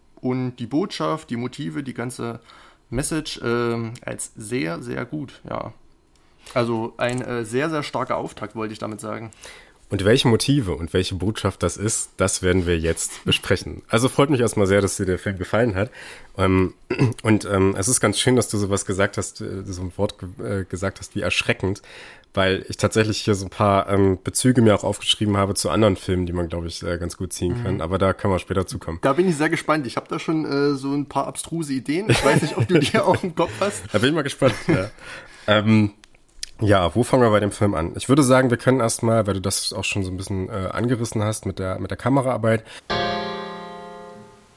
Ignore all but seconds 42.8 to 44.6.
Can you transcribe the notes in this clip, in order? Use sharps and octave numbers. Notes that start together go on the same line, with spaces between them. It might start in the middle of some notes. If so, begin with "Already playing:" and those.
F3 G#3 G4 C#5 F5 G5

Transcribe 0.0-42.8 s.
und die Botschaft, die Motive, die ganze Message äh, als sehr, sehr gut, ja. Also ein äh, sehr, sehr starker Auftakt, wollte ich damit sagen. Und welche Motive und welche Botschaft das ist, das werden wir jetzt besprechen. Also freut mich erstmal sehr, dass dir der Film gefallen hat. Ähm, und ähm, es ist ganz schön, dass du sowas gesagt hast, äh, so ein Wort äh, gesagt hast wie erschreckend, weil ich tatsächlich hier so ein paar ähm, Bezüge mir auch aufgeschrieben habe zu anderen Filmen, die man, glaube ich, äh, ganz gut ziehen kann. Mhm. Aber da können wir später zukommen. Da bin ich sehr gespannt. Ich habe da schon so ein paar abstruse Ideen. Ich weiß nicht, ob du die auch im Kopf hast. Da bin ich mal gespannt. ja. ähm, ja, wo fangen wir bei dem Film an? Ich würde sagen, wir können erstmal, weil du das auch schon so ein bisschen äh, angerissen hast mit der mit der Kameraarbeit,